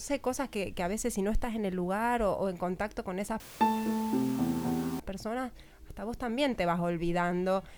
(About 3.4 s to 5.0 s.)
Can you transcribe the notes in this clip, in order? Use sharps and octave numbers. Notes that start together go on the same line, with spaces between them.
A3 A5
A3
C3
E2
E2